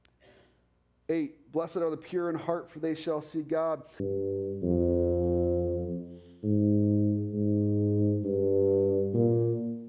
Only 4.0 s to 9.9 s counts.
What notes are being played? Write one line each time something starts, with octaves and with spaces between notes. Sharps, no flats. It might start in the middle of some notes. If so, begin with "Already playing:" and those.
Already playing: G2
F2
G#2
G#2
G2
A#2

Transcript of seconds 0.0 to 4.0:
Eight, blessed are the pure in heart, for they shall see God.